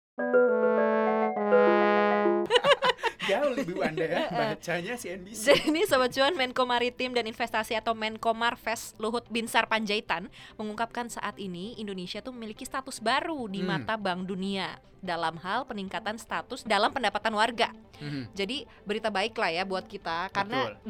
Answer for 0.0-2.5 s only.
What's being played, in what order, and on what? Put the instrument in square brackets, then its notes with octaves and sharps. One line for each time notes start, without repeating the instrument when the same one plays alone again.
[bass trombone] B3 [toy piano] D5
[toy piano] B4
[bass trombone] A3 [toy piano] B4
[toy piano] B4
D5
D5
F#5
F#5
[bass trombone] G#3 [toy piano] F5
[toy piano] B4
F4
F5
F5
F5
F4